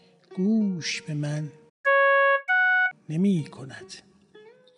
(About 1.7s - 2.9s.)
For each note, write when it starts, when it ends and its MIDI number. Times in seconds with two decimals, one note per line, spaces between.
1.85 2.35 73
2.48 2.85 78